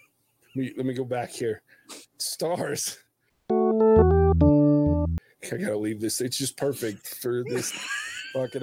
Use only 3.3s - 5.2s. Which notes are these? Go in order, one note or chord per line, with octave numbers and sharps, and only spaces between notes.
A3 F#4
A4
E2 F#4
G4
D3 D4
E2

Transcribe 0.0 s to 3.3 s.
me, let me go back here. Stars.